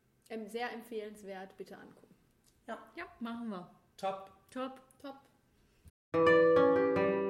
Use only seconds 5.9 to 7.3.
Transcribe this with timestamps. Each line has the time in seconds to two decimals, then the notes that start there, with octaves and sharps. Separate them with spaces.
6.14 E3
6.26 D5
6.56 C#4
6.76 G4
6.96 G3